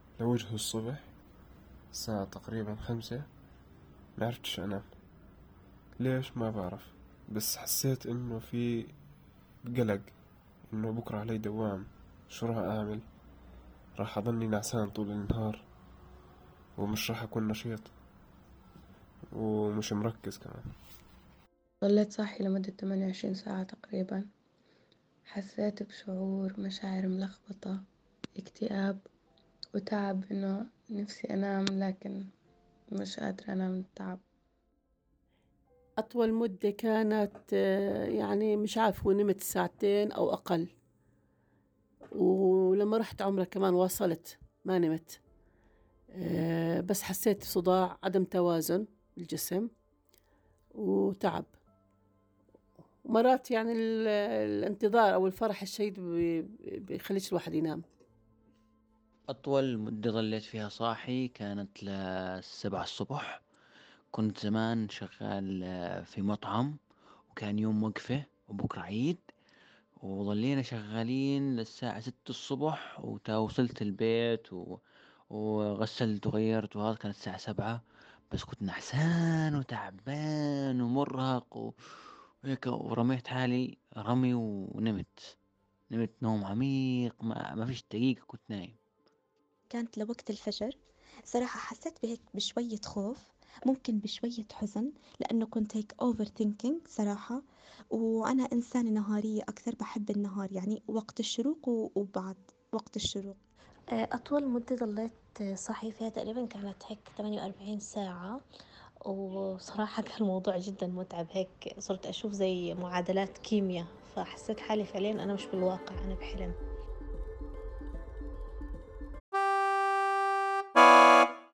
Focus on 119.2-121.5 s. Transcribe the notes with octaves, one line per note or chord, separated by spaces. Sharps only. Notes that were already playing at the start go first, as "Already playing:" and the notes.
G4
B3 E4 C#5 D5 F5 G#5